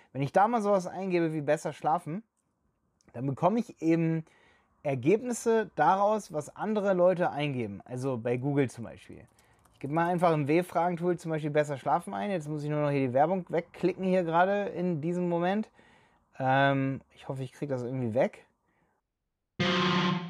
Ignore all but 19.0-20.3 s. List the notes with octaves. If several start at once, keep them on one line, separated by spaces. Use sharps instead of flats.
F3 F#3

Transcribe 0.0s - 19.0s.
Wenn ich da mal sowas eingebe wie besser schlafen, dann bekomme ich eben Ergebnisse daraus, was andere Leute eingeben. Also bei Google zum Beispiel. Ich gebe mal einfach im W-Fragen-Tool zum Beispiel besser schlafen ein. Jetzt muss ich nur noch hier die Werbung wegklicken hier gerade in diesem Moment. Ähm, ich hoffe, ich kriege das irgendwie weg.